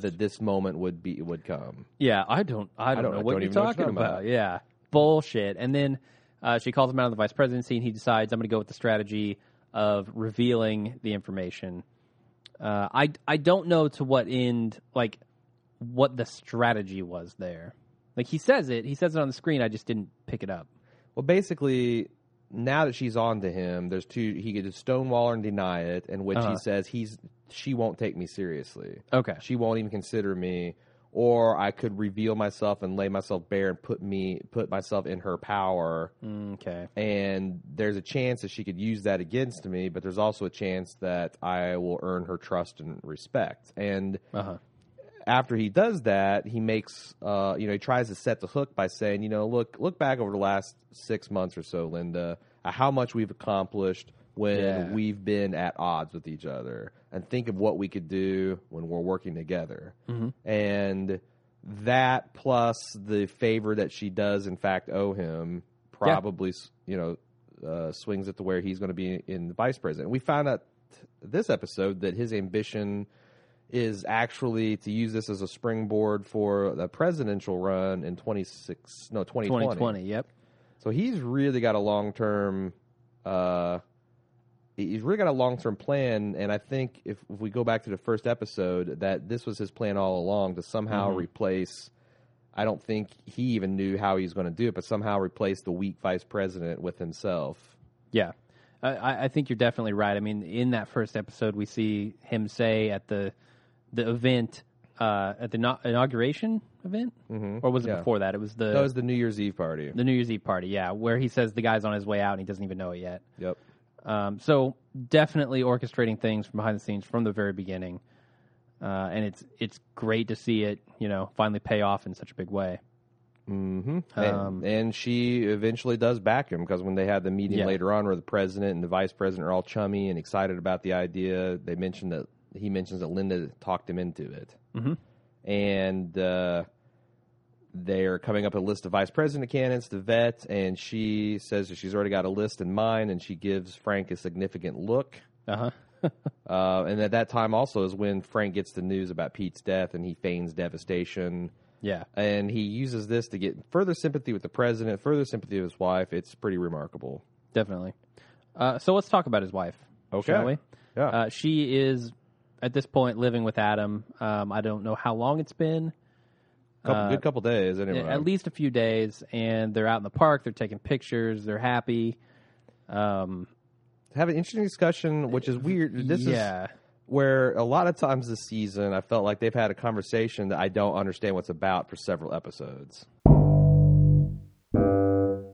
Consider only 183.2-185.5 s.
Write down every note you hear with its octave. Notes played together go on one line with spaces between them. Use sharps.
G1
G2